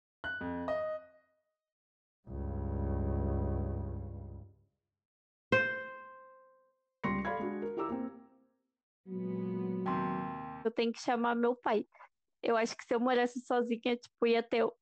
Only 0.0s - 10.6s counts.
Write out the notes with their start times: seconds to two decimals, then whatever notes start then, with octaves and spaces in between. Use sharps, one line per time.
0.24 F#6
0.41 F2
0.68 D#5
2.28 C#2 G2
5.52 C5
7.04 C#2 G3 C6 C#6 A#6 C#7
7.25 A4 D5 F5 B5 C6 G#6
7.39 G#3 D4 F#4
7.62 A#4
7.77 E4 G4 A#5 D6 E6
7.89 A#3 C4
9.07 A#2 F#3 G#3 B3
9.86 D#2 C3 G5 C6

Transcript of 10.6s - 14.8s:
eu tenho que chamar meu pai. Eu acho que se eu morasse sozinha, tipo, ia ter